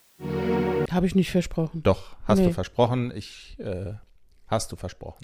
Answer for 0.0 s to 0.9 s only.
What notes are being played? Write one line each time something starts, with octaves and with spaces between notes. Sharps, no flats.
E2 D3 F#3 A#3 F#4 A#4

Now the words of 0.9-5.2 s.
Habe ich nicht versprochen. Doch, hast Nee. du versprochen. Ich, äh, hast du versprochen.